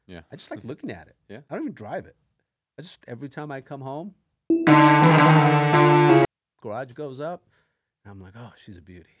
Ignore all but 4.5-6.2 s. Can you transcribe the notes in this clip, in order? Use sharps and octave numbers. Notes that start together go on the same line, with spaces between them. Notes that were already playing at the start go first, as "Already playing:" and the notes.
Already playing: E4
D3 D#4
E3 D4
D#3
D3
D#3
D3
D3 F4
C#3 E4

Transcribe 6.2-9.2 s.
garage goes up, and I'm like, oh, she's a beauty.